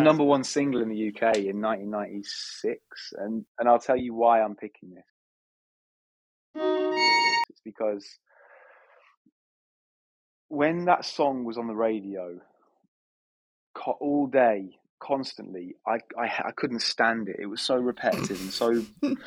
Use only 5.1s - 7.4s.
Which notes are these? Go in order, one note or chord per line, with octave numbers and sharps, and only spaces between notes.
D#4 F#4
A#5 C#7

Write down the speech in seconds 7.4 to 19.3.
It's because when that song was on the radio all day constantly. I, I, I couldn't stand it. It was so repetitive and so